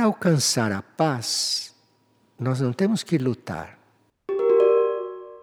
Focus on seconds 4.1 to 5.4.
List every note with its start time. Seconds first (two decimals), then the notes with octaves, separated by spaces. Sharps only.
4.29 G4
4.39 A#4
4.50 F#4
4.60 D5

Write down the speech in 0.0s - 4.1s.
alcançar a paz, nós não temos que lutar.